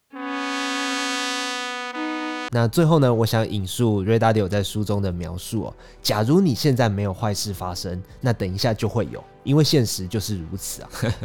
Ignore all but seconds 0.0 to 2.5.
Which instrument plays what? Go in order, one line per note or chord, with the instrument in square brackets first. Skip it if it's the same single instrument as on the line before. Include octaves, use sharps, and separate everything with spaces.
[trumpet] B3 [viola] C#4
[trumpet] B3 [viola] D#4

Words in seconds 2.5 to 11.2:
那最后呢，我想引述 Ray Dalio 在书中的描述哦，假如你现在没有坏事发生，那等一下就会有，因为现实就是如此啊。